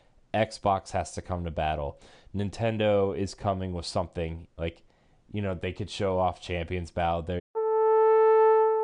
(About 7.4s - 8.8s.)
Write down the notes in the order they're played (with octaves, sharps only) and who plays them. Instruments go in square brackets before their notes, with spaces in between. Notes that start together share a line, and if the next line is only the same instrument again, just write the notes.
[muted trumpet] A4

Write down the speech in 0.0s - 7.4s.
Xbox has to come to battle. Nintendo is coming with something like, you know, they could show off Champions Battle there.